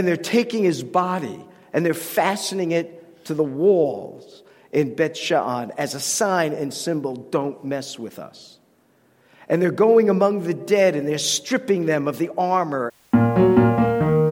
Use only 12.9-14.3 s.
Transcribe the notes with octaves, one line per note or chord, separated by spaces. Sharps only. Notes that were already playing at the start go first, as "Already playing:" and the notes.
A#2
F#3
A#2
A#3
D#3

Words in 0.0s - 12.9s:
they're taking his body and they're fastening it to the walls in Beth Shan as a sign and symbol don't mess with us. And they're going among the dead and they're stripping them of the armor